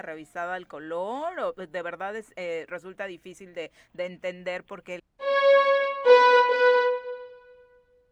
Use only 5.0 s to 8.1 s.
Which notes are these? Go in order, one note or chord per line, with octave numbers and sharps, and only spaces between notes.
C#5
B4
B4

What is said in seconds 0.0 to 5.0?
revisada al color, o de verdad es, eh, resulta difícil de, de, entender por qué